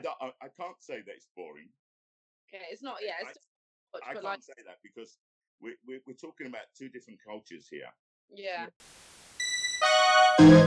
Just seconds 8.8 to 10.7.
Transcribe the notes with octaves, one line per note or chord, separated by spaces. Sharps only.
B6
D#5 F#5 C#6 F#6
G#2 E3 D#4 C5 G#6